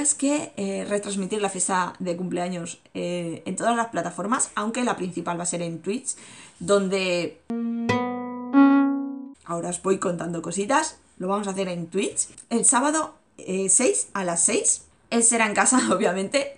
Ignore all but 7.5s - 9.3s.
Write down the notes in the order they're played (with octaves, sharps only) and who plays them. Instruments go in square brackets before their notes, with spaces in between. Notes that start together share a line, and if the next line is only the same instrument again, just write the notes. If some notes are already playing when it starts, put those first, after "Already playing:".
Already playing: [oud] A#3
B3
[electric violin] C#4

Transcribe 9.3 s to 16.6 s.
ahora os voy contando cositas. Lo vamos a hacer en Twitch. El sábado 6 eh, a las 6 él será en casa, obviamente,